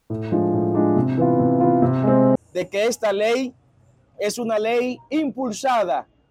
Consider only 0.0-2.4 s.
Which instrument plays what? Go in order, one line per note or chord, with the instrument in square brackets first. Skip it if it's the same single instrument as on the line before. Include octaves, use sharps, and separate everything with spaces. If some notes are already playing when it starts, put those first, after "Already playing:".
[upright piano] A2
F3 G#3 D4
A2
F3 G#3 D4
C3
E3 B3 F4
C3
E3 B3 F4
C3
G#3 C4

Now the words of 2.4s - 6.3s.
de que esta ley es una ley impulsada